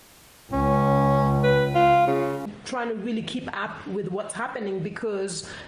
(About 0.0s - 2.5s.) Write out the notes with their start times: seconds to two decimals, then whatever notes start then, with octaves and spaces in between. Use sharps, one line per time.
0.53 C#2 C#4
1.43 B4
1.75 F4
2.07 C#3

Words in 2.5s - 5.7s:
trying to really keep up with what's happening because